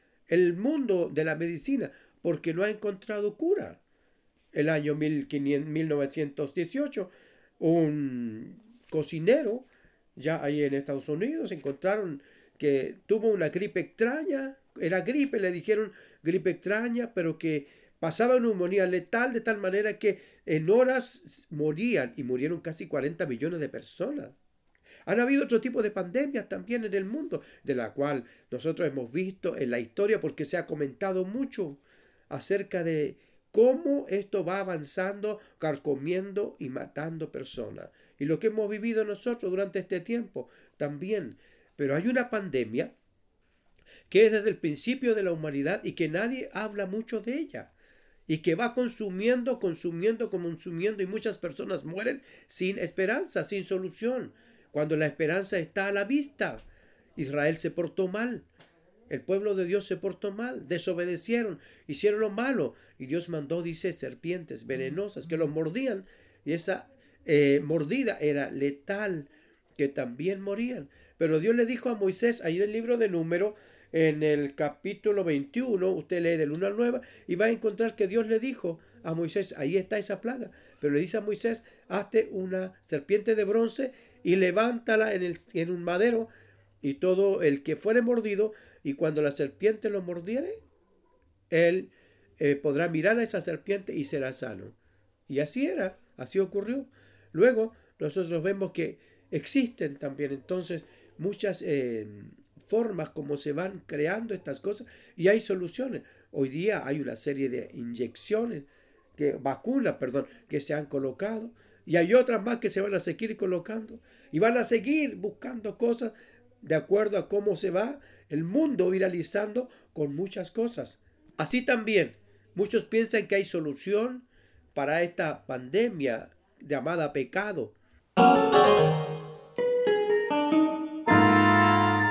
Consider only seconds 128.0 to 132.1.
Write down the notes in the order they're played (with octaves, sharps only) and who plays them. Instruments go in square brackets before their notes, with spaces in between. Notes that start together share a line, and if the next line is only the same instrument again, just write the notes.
[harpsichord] F#3 A#3 B3 C#4
A4
F#4 G#4 C#5 D5 E5 G5
C5 C#5 D#5 G#5 C6
D#3
[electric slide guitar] B4
G#4
A#4
D4
D#4
[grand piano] G#2 A#3 [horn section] E4 F4 A4 [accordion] A#5 [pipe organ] A6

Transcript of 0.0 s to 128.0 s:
el mundo de la medicina porque no ha encontrado cura. El año 1918, un cocinero ya ahí en Estados Unidos encontraron que tuvo una gripe extraña, era gripe, le dijeron gripe extraña, pero que pasaba neumonía letal de tal manera que en horas morían y murieron casi 40 millones de personas. Han habido otro tipo de pandemias también en el mundo, de la cual nosotros hemos visto en la historia porque se ha comentado mucho acerca de cómo esto va avanzando, carcomiendo y matando personas. Y lo que hemos vivido nosotros durante este tiempo también. Pero hay una pandemia que es desde el principio de la humanidad y que nadie habla mucho de ella. Y que va consumiendo, consumiendo, consumiendo y muchas personas mueren sin esperanza, sin solución. Cuando la esperanza está a la vista. Israel se portó mal. El pueblo de Dios se portó mal, desobedecieron, hicieron lo malo y Dios mandó, dice, serpientes venenosas que los mordían y esa eh, mordida era letal, que también morían. Pero Dios le dijo a Moisés, ahí en el libro de número, en el capítulo 21, usted lee del 1 al 9 y va a encontrar que Dios le dijo a Moisés, ahí está esa plaga, pero le dice a Moisés, hazte una serpiente de bronce y levántala en, el, en un madero y todo el que fuere mordido, y cuando la serpiente lo mordiere, él eh, podrá mirar a esa serpiente y será sano. Y así era, así ocurrió. Luego nosotros vemos que existen también entonces muchas eh, formas como se van creando estas cosas y hay soluciones. Hoy día hay una serie de inyecciones, que, vacunas, perdón, que se han colocado y hay otras más que se van a seguir colocando y van a seguir buscando cosas de acuerdo a cómo se va el mundo viralizando con muchas cosas. Así también, muchos piensan que hay solución para esta pandemia llamada pecado,